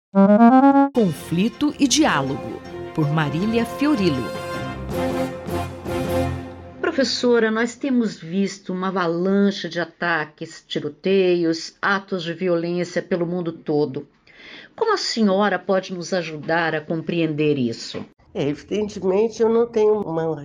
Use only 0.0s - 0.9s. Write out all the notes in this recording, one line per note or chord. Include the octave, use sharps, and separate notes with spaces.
G3
G#3
A#3
C4
C#4
C#4